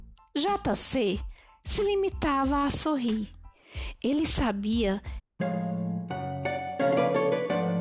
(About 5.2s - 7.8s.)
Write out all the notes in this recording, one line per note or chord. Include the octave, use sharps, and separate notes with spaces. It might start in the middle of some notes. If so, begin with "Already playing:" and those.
A2 F3 G#3 C#5 F5
F#2 C#3 F#5
D5 F#5
C#3 F3 A3 C#4 C#5 F5
F5
B4 D5
A4 C#5
B4 D5
G#2 F3 A3 D4 D5 F#5